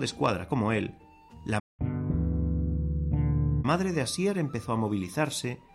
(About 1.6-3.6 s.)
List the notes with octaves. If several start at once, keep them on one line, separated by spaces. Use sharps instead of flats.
G2 B2 D3
D2 E3
A#2 D3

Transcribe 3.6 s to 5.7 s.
madre de Asier empezó a movilizarse